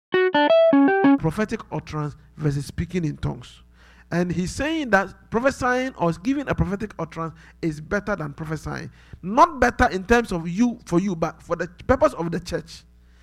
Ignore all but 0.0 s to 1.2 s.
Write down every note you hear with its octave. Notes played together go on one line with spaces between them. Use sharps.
F#4
D4
E5
C#4
G4
C#4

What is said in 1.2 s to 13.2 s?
prophetic utterance versus speaking in tongues. And he's saying that prophesying or giving a prophetic utterance is better than prophesying. Not better in terms of you for you, but for the purpose of the church.